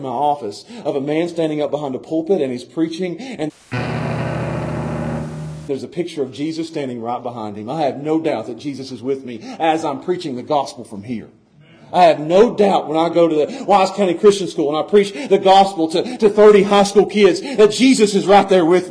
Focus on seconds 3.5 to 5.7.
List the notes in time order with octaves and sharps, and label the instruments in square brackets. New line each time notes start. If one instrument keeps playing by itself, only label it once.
[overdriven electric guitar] D#2 B2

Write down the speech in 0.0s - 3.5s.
in my office of a man standing up behind a pulpit and he's preaching and